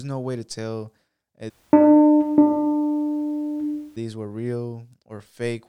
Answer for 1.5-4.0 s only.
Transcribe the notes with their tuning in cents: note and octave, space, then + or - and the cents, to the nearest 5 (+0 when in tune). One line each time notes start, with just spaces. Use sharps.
D4 +40
D4 +25